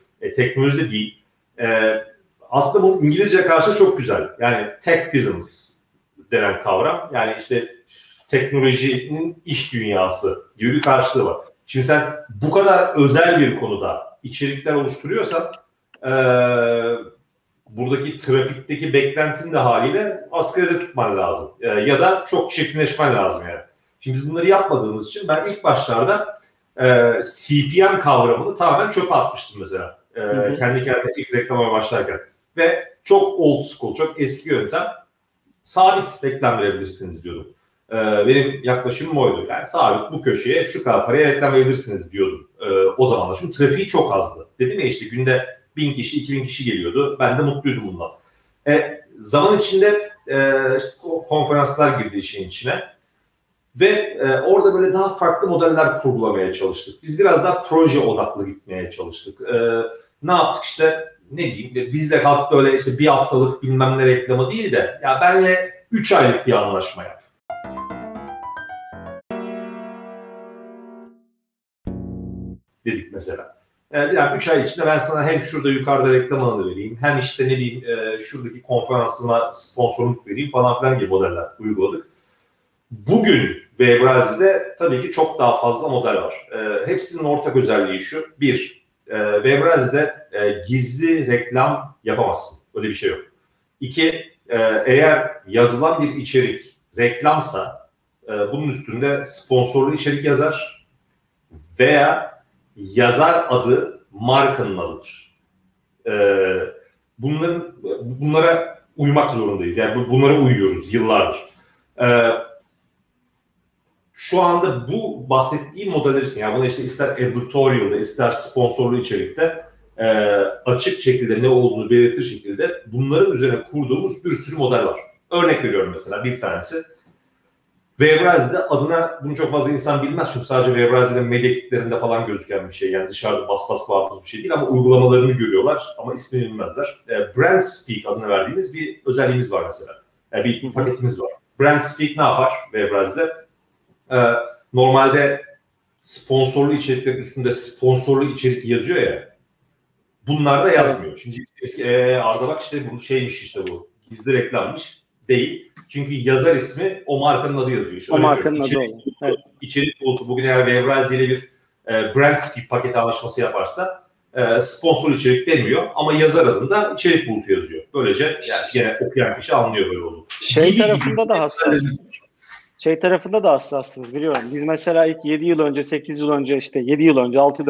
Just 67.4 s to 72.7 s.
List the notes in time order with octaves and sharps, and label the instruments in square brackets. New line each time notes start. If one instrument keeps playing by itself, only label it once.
[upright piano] F5
C2
C6
B1
A3
C#2
G5
B5
G6
F#5
F1
C#5
[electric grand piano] G3 A#3 F#4 E5
[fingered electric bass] B1 F#2 A#2